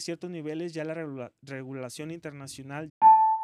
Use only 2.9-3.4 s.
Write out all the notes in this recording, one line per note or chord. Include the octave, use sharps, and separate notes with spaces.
A5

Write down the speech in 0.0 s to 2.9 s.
ciertos niveles, ya la regulación internacional